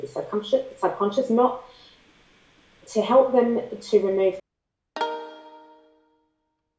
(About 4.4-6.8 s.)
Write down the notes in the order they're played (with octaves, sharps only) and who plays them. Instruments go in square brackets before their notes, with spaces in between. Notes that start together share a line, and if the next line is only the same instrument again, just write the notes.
[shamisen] D#4 A#4